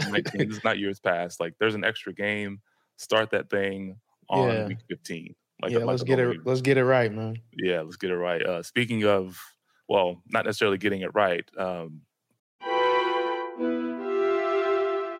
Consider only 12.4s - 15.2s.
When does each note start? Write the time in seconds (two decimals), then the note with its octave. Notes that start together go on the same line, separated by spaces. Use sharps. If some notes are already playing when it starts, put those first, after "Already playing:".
12.64 F4 F#4 A4 B4 G5 B5
13.56 B3 E4 B4
13.99 F4 G4 E5